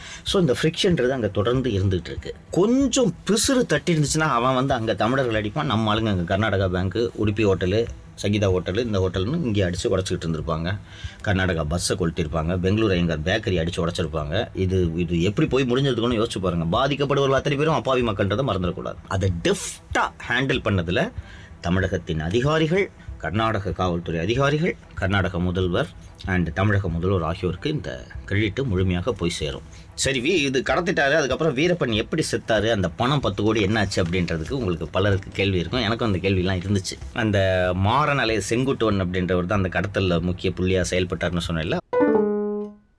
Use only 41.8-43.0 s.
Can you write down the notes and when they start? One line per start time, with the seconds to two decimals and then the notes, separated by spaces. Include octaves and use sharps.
41.93 B4
42.00 D4
42.07 A3
42.15 G#3